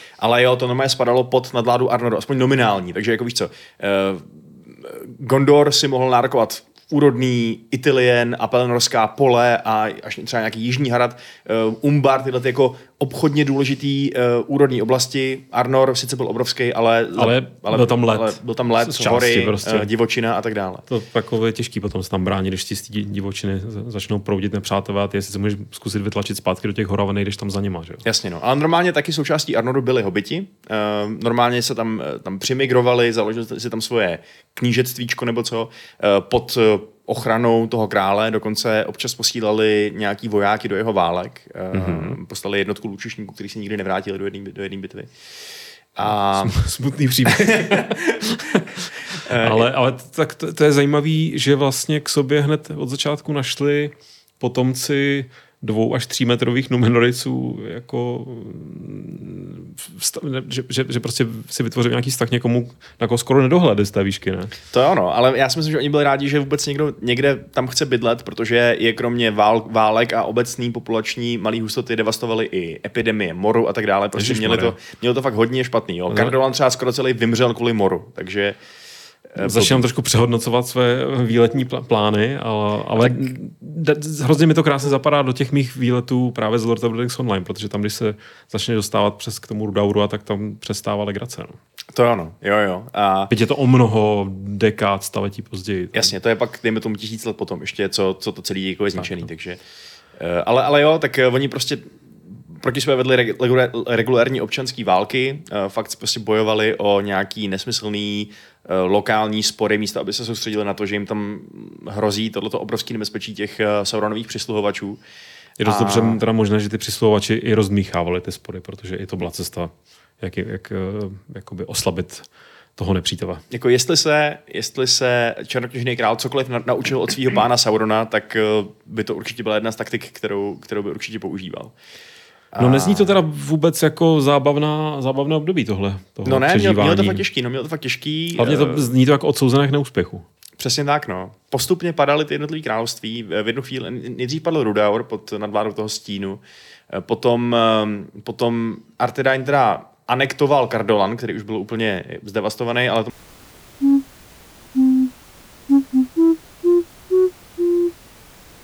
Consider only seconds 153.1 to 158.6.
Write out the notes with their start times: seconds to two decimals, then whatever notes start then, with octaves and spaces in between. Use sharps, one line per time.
153.81 C#4
154.75 C4
155.69 C#4
155.93 C4
156.17 E4
156.64 F4
157.11 F#4
157.58 F4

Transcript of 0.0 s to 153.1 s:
Ale jo, to normálně spadalo pod nadvládu Arnodu, aspoň nominální, takže jako víš co, uh, Gondor si mohl nárokovat úrodný Itilien a Pelenorská pole a až třeba nějaký Jižní hrad, Umbar, tyhle ty jako obchodně důležitý uh, úrodní oblasti. Arnor sice byl obrovský, ale, Ale byl tam led. Ale byl tam led, hory, prostě. prostě. divočina a tak dále. To takové je těžký potom se tam bránit, když ti divočiny za- začnou proudit nepřátelé a ty si můžeš zkusit vytlačit zpátky do těch hor, ale nejdeš tam za nima. Že? Jasně, no. Ale normálně taky součástí Arnoru byli hobiti. Uh, normálně se tam, tam přimigrovali, založili si tam svoje knížectvíčko nebo co, uh, pod eh, ochranou toho krále, dokonce občas posílali nějaký vojáky do jeho válek, uh, mm-hmm. poslali jednotku lučišníků, který se nikdy nevrátili do jedné do bitvy. A Smutný příběh. ale, ale tak to, to je zajímavý, že vlastně k sobě hned od začátku našli potomci dvou až tří metrových Numenoriců jako mm, že, že, že, prostě si vytvořil nějaký vztah někomu, na koho skoro nedohledli z té výšky, ne? To je ono, ale já si myslím, že oni byli rádi, že vůbec někdo někde tam chce bydlet, protože je kromě vál, válek a obecný populační malý hustoty devastovali i epidemie, moru a tak dále. Prostě měli to, mělo to fakt hodně špatný. Jo. Kardolan třeba skoro celý vymřel kvůli moru, takže Začínám trošku přehodnocovat své výletní pl- plány, ale, ale d- hrozně mi to krásně zapadá do těch mých výletů právě z Lord of the Rings Online, protože tam, když se začne dostávat přes k tomu Rudauru, a tak tam přestává legrace. No. to je ono, jo jo. A Byť je to o mnoho dekád, staletí později. jasně, to je pak, dejme tomu tisíc let potom ještě, co, co to celý jako je zničený, takže... eh, Ale, ale jo, tak eh, oni prostě proti sebe vedli reg- regulé- regulární občanské války, eh, fakt prostě bojovali o nějaký nesmyslný eh, lokální spory, místo aby se soustředili na to, že jim tam hrozí tohleto obrovské nebezpečí těch eh, Sauronových přisluhovačů. Je dost A- dobře teda možné, že ty přisluhovači i rozmíchávali ty spory, protože i to byla cesta, jak, jak eh, jakoby oslabit toho nepřítele. Jako jestli se, jestli se černokněžný král cokoliv na, naučil od svého pána Saurona, tak eh, by to určitě byla jedna z taktik, kterou, kterou by určitě používal. No nezní to teda vůbec jako zábavná, zábavné období tohle. Toho No ne, přežívání. měl to fakt těžký, no měl to fakt těžký. Hlavně to eh, zní to jako odsouzené k neúspěchu. Přesně tak, no. Postupně padaly ty jednotlivé království. V jednu chvíli, nejdřív padl Rudaur pod nadvládou toho stínu, eh, potom, eh, potom Artedain teda anektoval Kardolan, který už byl úplně zdevastovaný, ale to